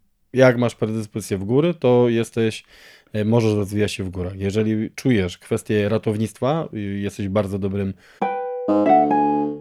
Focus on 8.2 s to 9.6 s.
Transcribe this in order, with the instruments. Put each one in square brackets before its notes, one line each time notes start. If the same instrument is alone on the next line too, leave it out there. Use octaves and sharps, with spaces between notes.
[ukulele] B4 G5
[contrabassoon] G#2
[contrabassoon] D2 [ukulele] E5 F#5
[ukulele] G#5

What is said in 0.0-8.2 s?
jak masz predyspozycję w góry, to jesteś E, możesz rozwijać się w górach. Jeżeli czujesz kwestię ratownictwa, jesteś bardzo dobrym